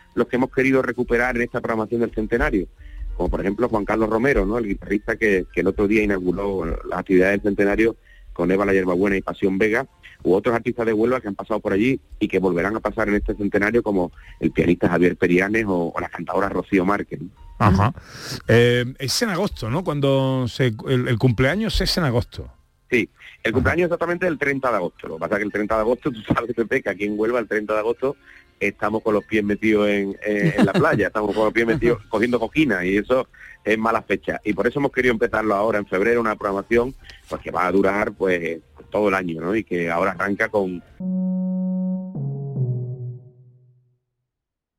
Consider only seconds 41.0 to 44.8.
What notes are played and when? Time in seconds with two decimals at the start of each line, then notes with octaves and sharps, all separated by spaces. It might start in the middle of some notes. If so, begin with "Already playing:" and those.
Already playing: F#3
42.15 C#3
42.56 B2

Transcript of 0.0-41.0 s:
los que hemos querido recuperar en esta programación del centenario como por ejemplo Juan Carlos Romero, ¿no? el guitarrista que, que el otro día inauguró las actividades del centenario con Eva La Yerbabuena y Pasión Vega, u otros artistas de Huelva que han pasado por allí y que volverán a pasar en este centenario como el pianista Javier Perianes o, la cantadora Rocío Márquez. Ajá. Eh, es en agosto, ¿no? Cuando se, el, cumpleaños es en agosto. Sí, el cumpleaños exactamente el 30 de agosto. Lo que pasa es que el 30 de agosto, tú sabes, Pepe, que aquí en Huelva el 30 de agosto estamos con los pies metidos en, la playa, estamos con los pies metidos cogiendo coquina y eso es mala fecha. Y por eso hemos querido empezarlo ahora en febrero, una programación pues que va a durar pues todo el año, ¿no? Y que ahora arranca con